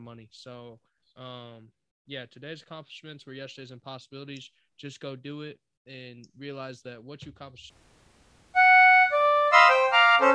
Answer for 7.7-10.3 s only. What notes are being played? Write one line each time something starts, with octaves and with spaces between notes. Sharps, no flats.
F#5
D5
D#5 F5 B5 C6 E6
C5 G5
F5 A#5 D6 F6
C#4 A4 C5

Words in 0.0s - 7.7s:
money. So um yeah, today's accomplishments were yesterday's impossibilities. Just go do it and realize that what you accomplished